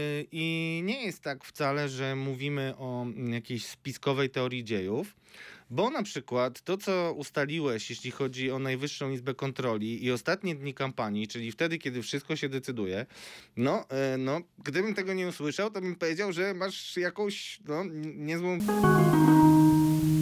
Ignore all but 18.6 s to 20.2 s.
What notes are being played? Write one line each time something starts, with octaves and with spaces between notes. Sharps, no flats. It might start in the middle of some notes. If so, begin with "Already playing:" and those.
Already playing: G#3
G#4
D#3 F#4
F4
D#3 D#4
D#4
D#3
D#3
D#3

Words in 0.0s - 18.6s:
I nie jest tak wcale, że mówimy o jakiejś spiskowej teorii dziejów. Bo na przykład to, co ustaliłeś, jeśli chodzi o Najwyższą Izbę Kontroli i ostatnie dni kampanii, czyli wtedy, kiedy wszystko się decyduje, no, e, no gdybym tego nie usłyszał, to bym powiedział, że masz jakąś no, niezłą